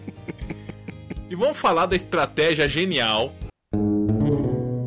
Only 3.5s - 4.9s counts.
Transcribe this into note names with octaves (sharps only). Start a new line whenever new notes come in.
G#2
A2
D3
C#3
B2